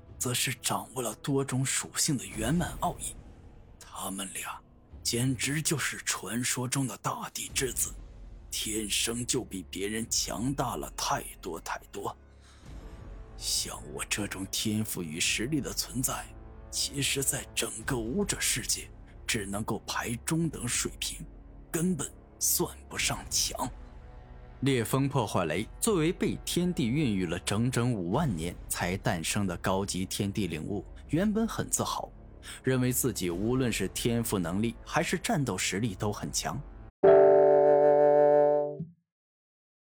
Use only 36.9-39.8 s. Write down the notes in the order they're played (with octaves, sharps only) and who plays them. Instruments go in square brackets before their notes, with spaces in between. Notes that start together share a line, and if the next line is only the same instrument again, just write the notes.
[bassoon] D3 [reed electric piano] G4 E5